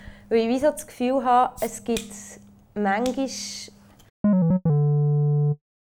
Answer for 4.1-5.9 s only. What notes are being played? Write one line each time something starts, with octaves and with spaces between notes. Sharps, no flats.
G#3
F#3
E3
F#3
E3
D3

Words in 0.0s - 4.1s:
Weil ich so das Gefühl habe, es gibt manchmal...